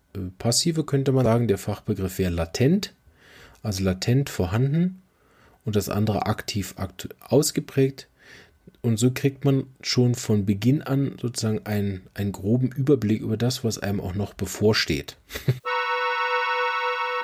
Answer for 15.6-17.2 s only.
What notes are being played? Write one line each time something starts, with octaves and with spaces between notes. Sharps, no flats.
B4 A#5 C#6 E6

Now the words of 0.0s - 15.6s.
äh, passive, könnte man sagen. Der Fachbegriff wäre latent, also latent vorhanden und das andere aktiv ausgeprägt. Und so kriegt man schon von Beginn an sozusagen einen, einen groben Überblick über das, was einem auch noch bevorsteht.